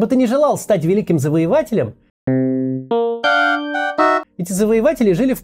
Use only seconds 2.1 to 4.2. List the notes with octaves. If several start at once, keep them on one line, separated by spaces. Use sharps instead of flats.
C3
A#3
D4 F5 F#5 D6 G6
F#5 G5
D#4 F#4 E5